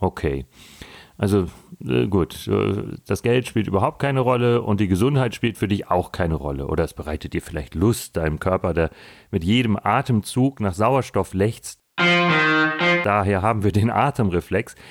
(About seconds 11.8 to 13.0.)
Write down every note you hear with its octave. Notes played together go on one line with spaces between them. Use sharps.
F3
D#3
F3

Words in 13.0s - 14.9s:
Daher haben wir den Atemreflex.